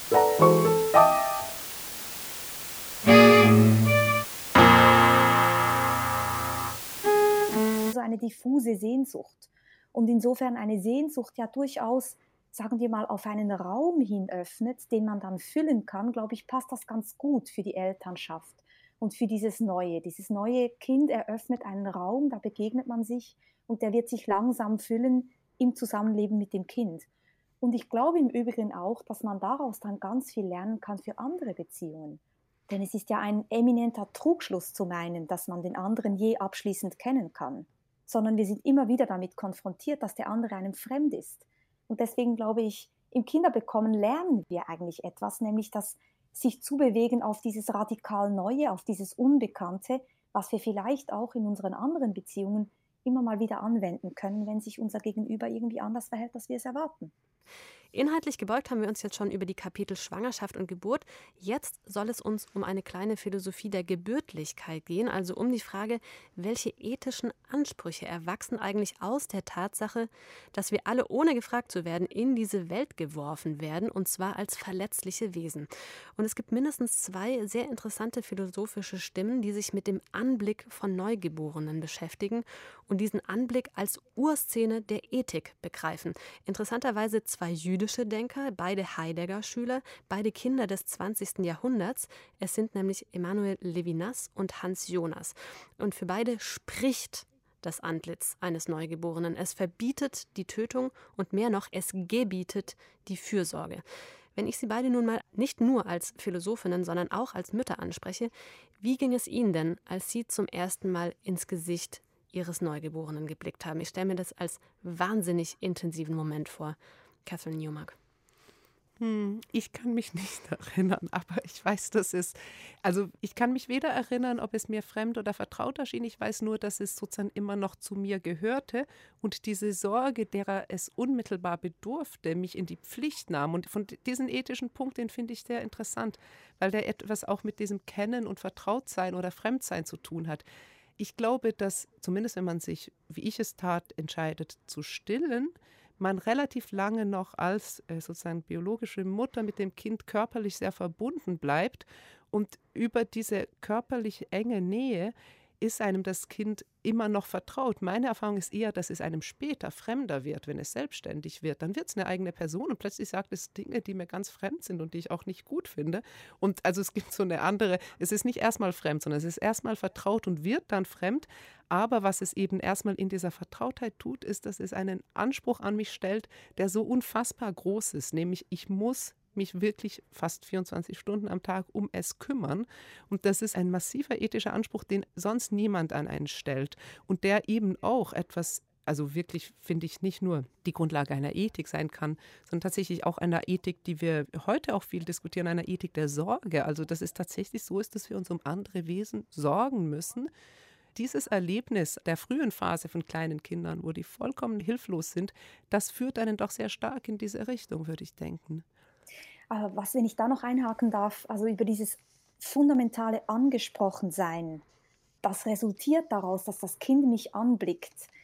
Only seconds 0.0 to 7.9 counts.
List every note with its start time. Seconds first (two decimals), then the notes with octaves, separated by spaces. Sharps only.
0.11 A4 B4 D5 F#5 A#5
0.39 E3 G#3 F#4 A4 C5 C#6
0.65 A4
0.94 D#5 E5 G5 A5 D6 D#6
3.06 A#2 A#3 F#4 G#4 D5
3.39 A2
3.86 D5
4.55 F2 A#2
7.05 G#4
7.53 A3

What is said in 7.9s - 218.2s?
so eine diffuse Sehnsucht. Und insofern eine Sehnsucht ja durchaus, sagen wir mal, auf einen Raum hin öffnet, den man dann füllen kann, glaube ich, passt das ganz gut für die Elternschaft und für dieses Neue. Dieses neue Kind eröffnet einen Raum, da begegnet man sich und der wird sich langsam füllen im Zusammenleben mit dem Kind. Und ich glaube im Übrigen auch, dass man daraus dann ganz viel lernen kann für andere Beziehungen. Denn es ist ja ein eminenter Trugschluss zu meinen, dass man den anderen je abschließend kennen kann, sondern wir sind immer wieder damit konfrontiert, dass der andere einem fremd ist. Und deswegen glaube ich, im Kinderbekommen lernen wir eigentlich etwas, nämlich das sich zu bewegen auf dieses radikal Neue, auf dieses Unbekannte, was wir vielleicht auch in unseren anderen Beziehungen immer mal wieder anwenden können, wenn sich unser Gegenüber irgendwie anders verhält, als wir es erwarten. Inhaltlich gebeugt haben wir uns jetzt schon über die Kapitel Schwangerschaft und Geburt. Jetzt soll es uns um eine kleine Philosophie der Gebürtlichkeit gehen, also um die Frage, welche ethischen Ansprüche erwachsen eigentlich aus der Tatsache, dass wir alle ohne gefragt zu werden in diese Welt geworfen werden, und zwar als verletzliche Wesen. Und es gibt mindestens zwei sehr interessante philosophische Stimmen, die sich mit dem Anblick von Neugeborenen beschäftigen und diesen Anblick als Urszene der Ethik begreifen. Interessanterweise zwei jüdische Denker, beide Heidegger-Schüler, beide Kinder des 20. Jahrhunderts. Es sind nämlich Emanuel Levinas und Hans Jonas. Und für beide spricht das Antlitz eines Neugeborenen. Es verbietet die Tötung und mehr noch, es gebietet die Fürsorge. Wenn ich Sie beide nun mal nicht nur als Philosophinnen, sondern auch als Mütter anspreche, wie ging es Ihnen denn, als Sie zum ersten Mal ins Gesicht Ihres Neugeborenen geblickt haben? Ich stelle mir das als wahnsinnig intensiven Moment vor. Catherine Newmark. Hm, ich kann mich nicht erinnern, aber ich weiß, dass es, also ich kann mich weder erinnern, ob es mir fremd oder vertraut erschien. Ich weiß nur, dass es sozusagen immer noch zu mir gehörte und diese Sorge, derer es unmittelbar bedurfte, mich in die Pflicht nahm. Und von diesen ethischen Punkt, den finde ich sehr interessant, weil der etwas auch mit diesem Kennen und Vertrautsein oder Fremdsein zu tun hat. Ich glaube, dass zumindest wenn man sich, wie ich es tat, entscheidet zu stillen, man relativ lange noch als äh, sozusagen biologische Mutter mit dem Kind körperlich sehr verbunden bleibt und über diese körperlich enge Nähe ist einem das Kind immer noch vertraut. Meine Erfahrung ist eher, dass es einem später fremder wird, wenn es selbstständig wird. Dann wird es eine eigene Person und plötzlich sagt es Dinge, die mir ganz fremd sind und die ich auch nicht gut finde. Und also es gibt so eine andere, es ist nicht erstmal fremd, sondern es ist erstmal vertraut und wird dann fremd. Aber was es eben erstmal in dieser Vertrautheit tut, ist, dass es einen Anspruch an mich stellt, der so unfassbar groß ist, nämlich ich muss mich wirklich fast 24 Stunden am Tag um es kümmern. Und das ist ein massiver ethischer Anspruch, den sonst niemand an einen stellt und der eben auch etwas also wirklich, finde ich, nicht nur die Grundlage einer Ethik sein kann, sondern tatsächlich auch einer Ethik, die wir heute auch viel diskutieren, einer Ethik der Sorge. Also, dass es tatsächlich so ist, dass wir uns um andere Wesen sorgen müssen. Dieses Erlebnis der frühen Phase von kleinen Kindern, wo die vollkommen hilflos sind, das führt einen doch sehr stark in diese Richtung, würde ich denken. Aber was, wenn ich da noch einhaken darf, also über dieses fundamentale Angesprochensein, das resultiert daraus, dass das Kind mich anblickt.